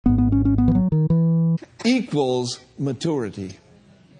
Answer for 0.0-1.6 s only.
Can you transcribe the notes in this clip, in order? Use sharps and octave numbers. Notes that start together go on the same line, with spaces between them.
G#1 G#2 B3
B3
C#4
C#4
B3
E3
F#3
D#3
E3